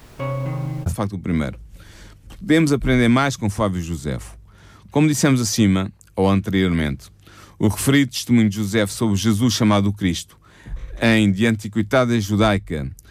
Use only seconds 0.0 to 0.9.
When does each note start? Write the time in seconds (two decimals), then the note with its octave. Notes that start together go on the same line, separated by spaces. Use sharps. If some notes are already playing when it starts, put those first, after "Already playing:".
0.19 C3 C#5
0.46 D#3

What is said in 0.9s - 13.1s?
há de facto o primeiro. Podemos aprender mais com Flávio Josefo. Como dissemos acima, ou anteriormente, o referido testemunho de José sobre Jesus chamado Cristo, em De Antiquidade Judaica,